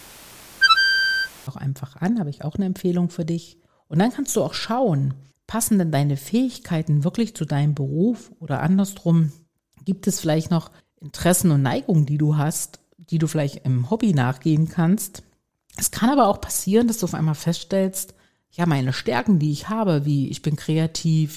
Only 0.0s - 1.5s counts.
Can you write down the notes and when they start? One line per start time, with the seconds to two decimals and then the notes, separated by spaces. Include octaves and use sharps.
0.61 G6
0.68 E6
0.75 G6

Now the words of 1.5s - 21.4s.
auch einfach an, habe ich auch eine Empfehlung für dich. Und dann kannst du auch schauen, passen denn deine Fähigkeiten wirklich zu deinem Beruf oder andersrum? Gibt es vielleicht noch Interessen und Neigungen, die du hast, die du vielleicht im Hobby nachgehen kannst? Es kann aber auch passieren, dass du auf einmal feststellst, ja, meine Stärken, die ich habe, wie ich bin kreativ,